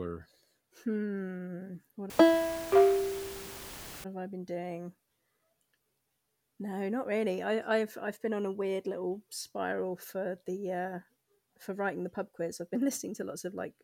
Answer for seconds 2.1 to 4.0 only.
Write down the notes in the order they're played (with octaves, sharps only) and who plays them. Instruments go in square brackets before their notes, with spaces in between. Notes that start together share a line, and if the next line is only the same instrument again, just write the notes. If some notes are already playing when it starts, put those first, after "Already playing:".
[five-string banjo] E4
[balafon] G4 F5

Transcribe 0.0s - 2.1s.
or Hmm. What